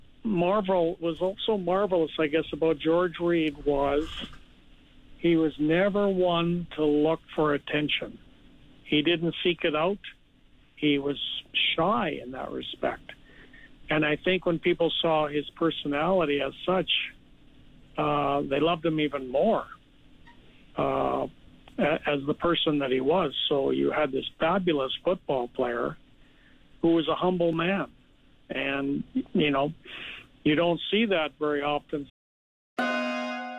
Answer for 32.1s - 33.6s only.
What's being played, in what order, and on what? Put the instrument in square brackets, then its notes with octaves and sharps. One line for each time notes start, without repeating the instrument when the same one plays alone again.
[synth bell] B3 [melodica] C5 D#5 [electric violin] F5 G#5 [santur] F#5